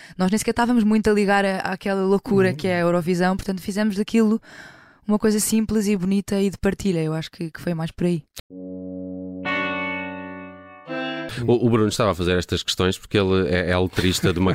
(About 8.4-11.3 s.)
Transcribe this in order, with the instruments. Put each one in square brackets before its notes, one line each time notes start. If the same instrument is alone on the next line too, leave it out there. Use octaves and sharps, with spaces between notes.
[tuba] F#2
[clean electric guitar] D4 F#4
[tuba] D#3 [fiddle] C4 E4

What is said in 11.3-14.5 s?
O, o Bruno estava a fazer estas questões porque ele é, é letrista de uma